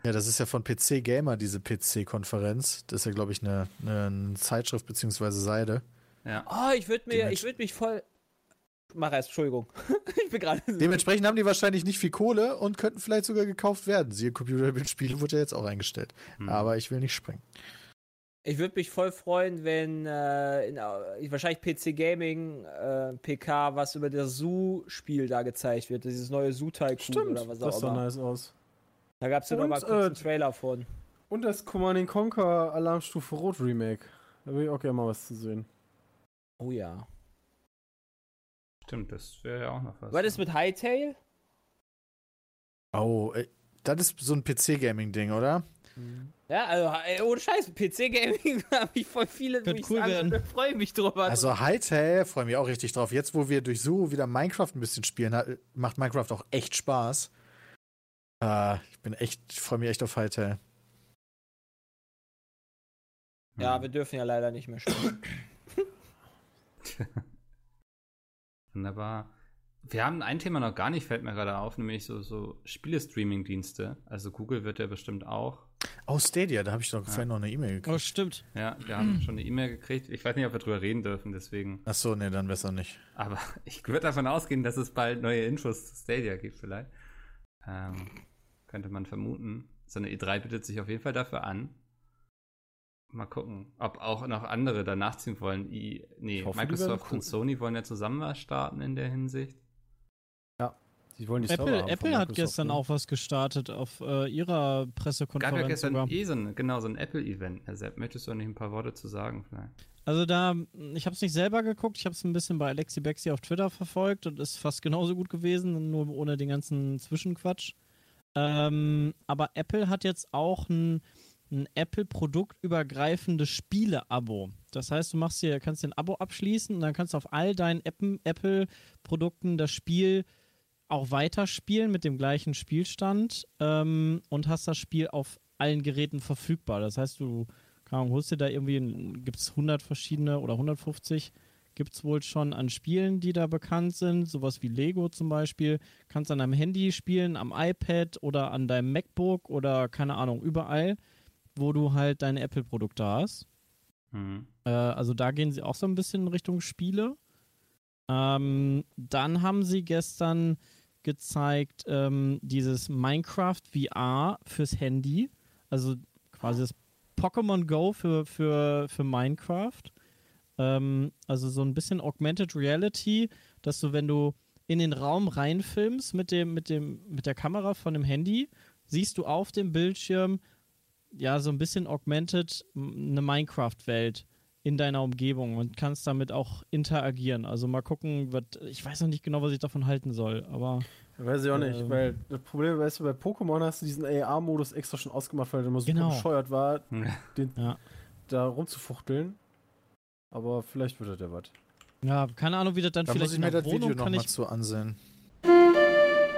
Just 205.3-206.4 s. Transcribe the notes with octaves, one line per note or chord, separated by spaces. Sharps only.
F4
D5